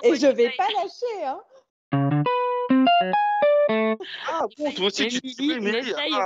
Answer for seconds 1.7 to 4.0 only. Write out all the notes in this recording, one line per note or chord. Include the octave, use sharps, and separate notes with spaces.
C#3
D3
B4
C4
F5
F#3
G#5
D5
A3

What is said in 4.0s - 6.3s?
Ah bon, toi aussi, tu Émilie, Émilie, n'essaye ah.